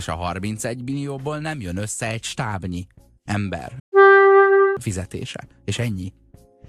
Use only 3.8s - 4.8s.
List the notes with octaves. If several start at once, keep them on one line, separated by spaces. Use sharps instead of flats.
G4